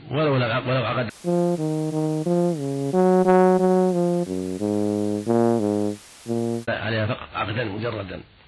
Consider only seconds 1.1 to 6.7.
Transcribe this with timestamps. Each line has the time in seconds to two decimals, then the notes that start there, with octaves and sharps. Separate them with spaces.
1.25 F3
1.58 D#3
1.92 D#3
2.26 F3
2.58 C#3
2.93 F#3
3.25 F#3
3.59 F#3
3.93 F3
4.26 F#2
4.60 G#2
5.26 A#2
5.60 G#2
6.27 A#2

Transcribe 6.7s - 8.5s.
عليها عقدا مجردا.